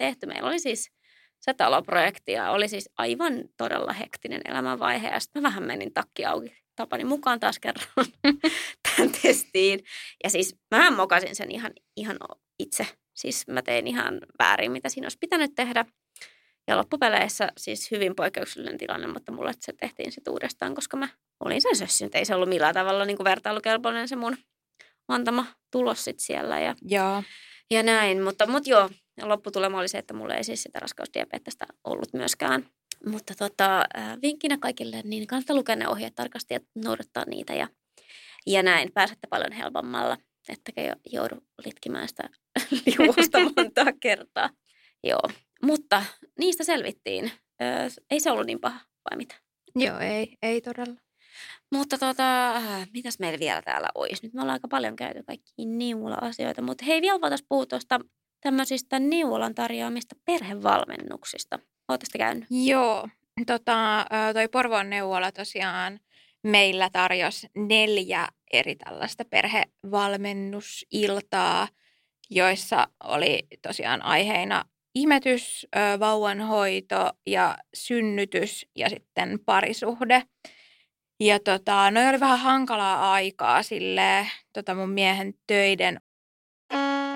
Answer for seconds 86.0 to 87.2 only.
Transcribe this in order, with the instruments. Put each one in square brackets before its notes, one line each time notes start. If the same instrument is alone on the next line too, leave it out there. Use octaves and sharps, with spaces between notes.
[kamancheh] C#4